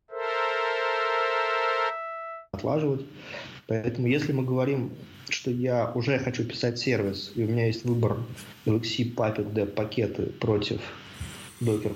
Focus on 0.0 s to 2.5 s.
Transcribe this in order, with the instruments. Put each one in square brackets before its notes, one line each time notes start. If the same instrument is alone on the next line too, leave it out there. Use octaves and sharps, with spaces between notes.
[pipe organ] A4 A#4 C5 [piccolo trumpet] E5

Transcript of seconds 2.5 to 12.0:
отлаживать. Поэтому если мы говорим, что я уже хочу писать сервис, и у меня есть выбор LXC, Puppet, Dev пакеты против Docker